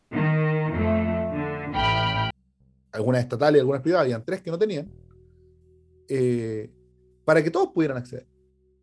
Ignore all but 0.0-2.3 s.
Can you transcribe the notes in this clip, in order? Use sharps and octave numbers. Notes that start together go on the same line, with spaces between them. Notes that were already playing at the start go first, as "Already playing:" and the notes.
D#3
F2 A3
D3
A1 A2 G5 B5 F6